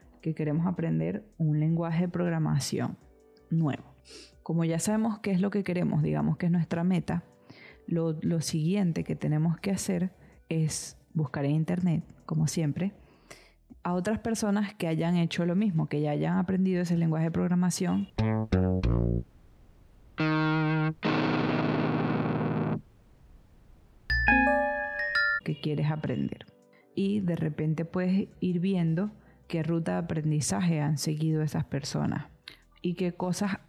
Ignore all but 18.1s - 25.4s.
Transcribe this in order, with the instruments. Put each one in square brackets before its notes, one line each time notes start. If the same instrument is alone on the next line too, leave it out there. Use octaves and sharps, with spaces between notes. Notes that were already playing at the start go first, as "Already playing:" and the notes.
[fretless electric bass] A2
F#2
A#1
[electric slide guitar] D#3
G#2 B2 D#3 G#3
[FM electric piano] A#1 [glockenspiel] A6
[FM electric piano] A#3 C4 [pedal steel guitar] G#5
[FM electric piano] D5
[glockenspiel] A#6
F6 A6